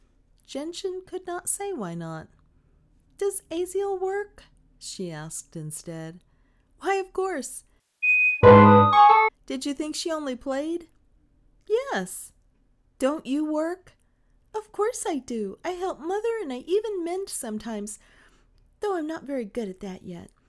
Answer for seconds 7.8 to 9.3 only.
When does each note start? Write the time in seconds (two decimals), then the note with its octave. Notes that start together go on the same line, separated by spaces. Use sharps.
8.03 D#7
8.43 G#2 D4 B4 C6
8.64 D#6
8.93 G#5 C#6
9.09 A4